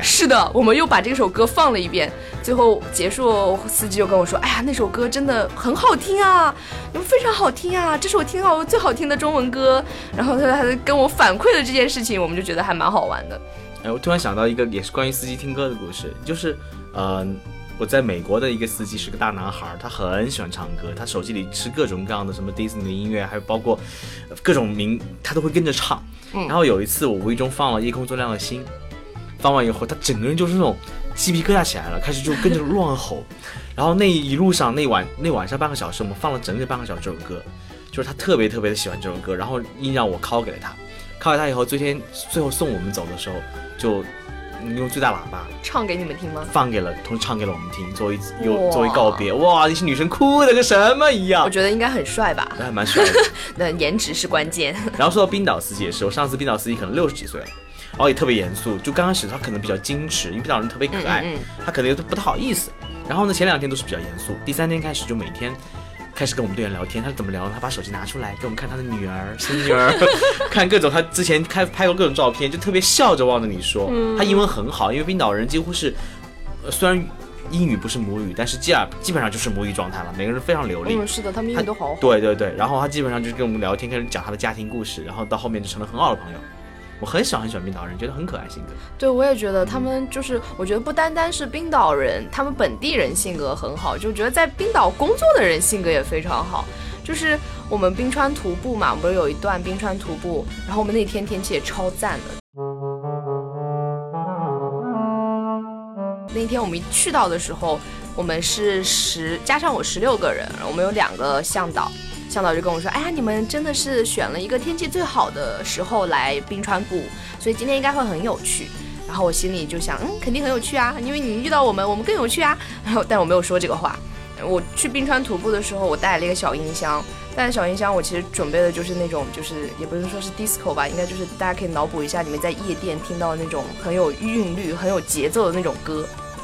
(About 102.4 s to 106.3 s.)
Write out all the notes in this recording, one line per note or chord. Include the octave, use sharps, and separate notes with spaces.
C#3
C#3
D3
C#3
D3
E3
F#3
E3
C#3
C#3
C#3
B3
A3
G3